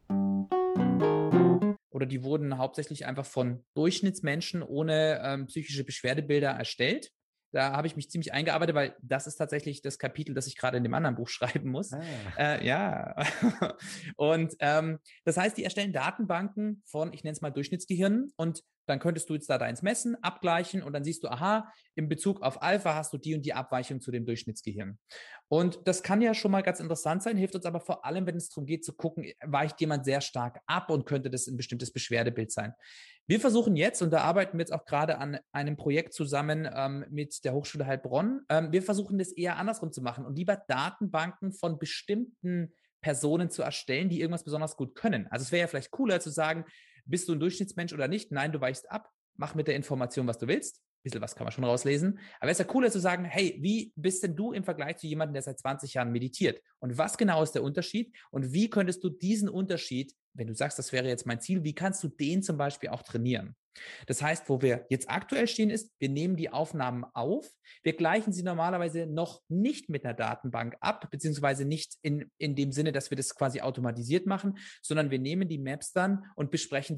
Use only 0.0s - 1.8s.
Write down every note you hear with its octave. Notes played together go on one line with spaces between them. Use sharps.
G2
F#4
F#2 B2 B3
D#3 G#4 A#4
C3 F3 C4 F4 F#4
G#3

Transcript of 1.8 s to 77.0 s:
oder die wurden hauptsächlich einfach von Durchschnittsmenschen ohne ähm, psychische Beschwerdebilder erstellt. Da habe ich mich ziemlich eingearbeitet, weil das ist tatsächlich das Kapitel, das ich gerade in dem anderen Buch schreiben muss. Ah. Äh, ja. und ähm, das heißt, die erstellen Datenbanken von, ich nenne es mal Durchschnittsgehirnen und dann könntest du jetzt da deins messen, abgleichen und dann siehst du, aha, in Bezug auf Alpha hast du die und die Abweichung zu dem Durchschnittsgehirn. Und das kann ja schon mal ganz interessant sein, hilft uns aber vor allem, wenn es darum geht zu gucken, weicht jemand sehr stark ab und könnte das ein bestimmtes Beschwerdebild sein. Wir versuchen jetzt, und da arbeiten wir jetzt auch gerade an einem Projekt zusammen ähm, mit der Hochschule Heilbronn, ähm, wir versuchen das eher andersrum zu machen und lieber Datenbanken von bestimmten Personen zu erstellen, die irgendwas besonders gut können. Also es wäre ja vielleicht cooler zu sagen, bist du ein Durchschnittsmensch oder nicht? Nein, du weichst ab. Mach mit der Information, was du willst. bisschen was kann man schon rauslesen. Aber es ist ja cooler zu sagen, hey, wie bist denn du im Vergleich zu jemandem, der seit 20 Jahren meditiert? Und was genau ist der Unterschied? Und wie könntest du diesen Unterschied, wenn du sagst, das wäre jetzt mein Ziel, wie kannst du den zum Beispiel auch trainieren? Das heißt, wo wir jetzt aktuell stehen, ist, wir nehmen die Aufnahmen auf, wir gleichen sie normalerweise noch nicht mit einer Datenbank ab, beziehungsweise nicht in, in dem Sinne, dass wir das quasi automatisiert machen, sondern wir nehmen die Maps dann und besprechen